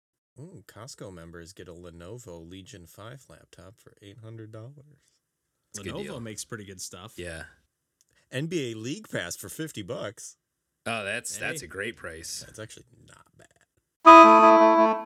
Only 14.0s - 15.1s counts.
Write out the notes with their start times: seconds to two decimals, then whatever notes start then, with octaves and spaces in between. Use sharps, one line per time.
14.06 E4 D#6
14.24 A3
14.42 E4
14.60 A3
14.78 A3